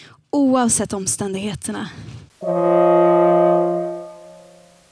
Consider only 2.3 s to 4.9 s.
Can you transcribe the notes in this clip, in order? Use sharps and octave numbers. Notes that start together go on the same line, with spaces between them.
F3 C#5 D#5